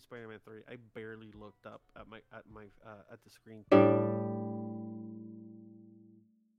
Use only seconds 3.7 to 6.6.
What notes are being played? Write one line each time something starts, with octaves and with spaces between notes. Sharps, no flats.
A2 G3 D4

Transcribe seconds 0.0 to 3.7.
Spider-Man 3, I barely looked up at my at my uh, at the screen